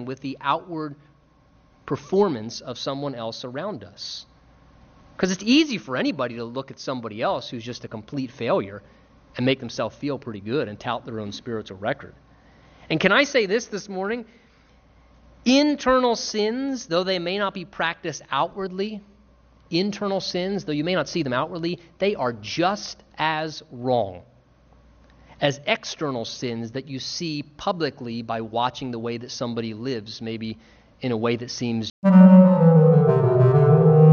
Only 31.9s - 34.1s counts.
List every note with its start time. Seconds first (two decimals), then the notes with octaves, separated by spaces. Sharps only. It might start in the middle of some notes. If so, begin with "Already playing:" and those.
32.04 G3
32.11 F#3
32.27 F#3
32.43 F3
32.59 E3
32.75 D#3
32.90 D3
33.06 C3
33.22 B2
33.37 C3
33.53 D3
33.69 D#3
33.78 E3
33.86 D#3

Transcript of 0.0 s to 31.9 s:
with the outward performance of someone else around us. Because it's easy for anybody to look at somebody else who's just a complete failure and make themselves feel pretty good and tout their own spiritual record. And can I say this this morning? Internal sins, though they may not be practiced outwardly, internal sins, though you may not see them outwardly, they are just as wrong as external sins that you see publicly by watching the way that somebody lives, maybe in a way that seems